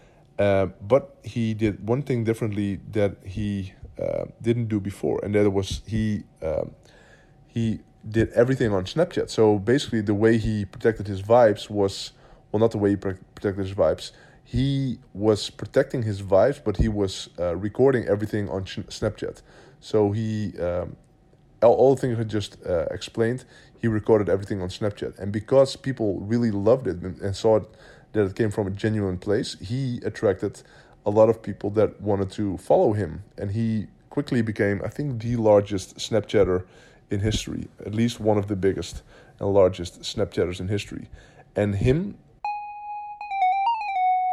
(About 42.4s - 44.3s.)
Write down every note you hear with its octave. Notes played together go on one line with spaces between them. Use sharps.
G#5
G#5
G5
F#5
G5
A#5
A5
G#5
G5
F#5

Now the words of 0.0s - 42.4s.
Uh, but he did one thing differently that he uh, didn't do before, and that was he um, he did everything on Snapchat. So basically, the way he protected his vibes was well, not the way he protected his vibes. He was protecting his vibes, but he was uh, recording everything on Snapchat. So he um, all, all the things I just uh, explained, he recorded everything on Snapchat, and because people really loved it and, and saw it, that it came from a genuine place, he attracted a lot of people that wanted to follow him, and he quickly became, I think, the largest Snapchatter in history, at least one of the biggest and largest Snapchatters in history. And him